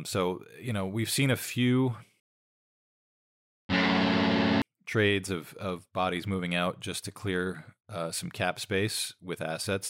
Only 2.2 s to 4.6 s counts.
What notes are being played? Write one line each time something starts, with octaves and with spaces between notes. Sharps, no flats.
F#2 A2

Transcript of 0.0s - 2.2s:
So, you know, we've seen a few